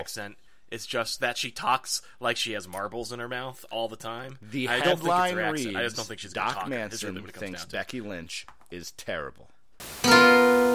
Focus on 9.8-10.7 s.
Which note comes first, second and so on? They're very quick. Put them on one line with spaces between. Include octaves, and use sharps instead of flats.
B3 A#4 F4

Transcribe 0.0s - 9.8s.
Accent. It's just that she talks like she has marbles in her mouth all the time. The I don't think it's headline accent. reads: I just don't think she's Doc Manson really what it comes thinks. Becky Lynch is terrible.